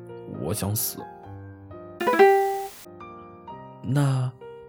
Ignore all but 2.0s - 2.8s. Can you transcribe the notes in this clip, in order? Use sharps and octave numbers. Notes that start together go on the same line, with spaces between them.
F4
B4
E4
G4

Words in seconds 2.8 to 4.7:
那，